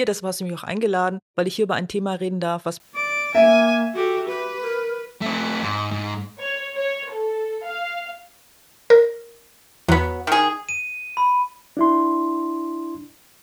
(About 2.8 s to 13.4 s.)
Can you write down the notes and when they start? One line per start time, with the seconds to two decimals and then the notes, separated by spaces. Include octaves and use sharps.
2.94 D5 D7
3.35 A#3 E5 G#5
3.95 F#4 G4 A4
4.28 G4 B4
4.61 A#4
5.21 A3 C4
5.62 G#2
5.91 G#2
6.39 C#5
6.76 C#5
7.11 A4
7.65 F5
8.90 A#4
9.88 E2 F#3 B3
10.27 D#3 G#4
10.69 D#7
11.17 B5
11.77 D4 E4 C6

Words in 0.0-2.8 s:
Deshalb hast du mich auch eingeladen, weil ich hier über ein Thema reden darf, was